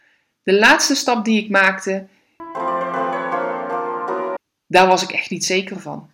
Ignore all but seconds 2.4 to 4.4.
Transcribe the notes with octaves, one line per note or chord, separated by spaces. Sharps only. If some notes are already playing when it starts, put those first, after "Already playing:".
Already playing: E4
F3 A3 C4 C5
D5
C5
F3 A3 C4 B4
C#5
A#3 D4 F4 C5
A#3 D4 F4
F#3 B3 E4 A#4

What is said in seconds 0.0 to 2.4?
De laatste stap die ik maakte,